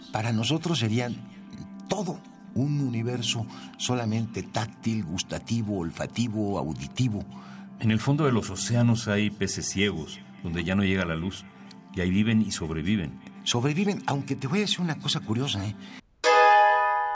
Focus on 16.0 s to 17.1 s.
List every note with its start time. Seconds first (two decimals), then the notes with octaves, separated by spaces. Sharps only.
16.24 G#4 B4 D#5 A5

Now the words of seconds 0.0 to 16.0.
Para nosotros serían todo un universo solamente táctil, gustativo, olfativo, auditivo. En el fondo de los océanos hay peces ciegos, donde ya no llega la luz, y ahí viven y sobreviven. Sobreviven, aunque te voy a decir una cosa curiosa, ¿eh?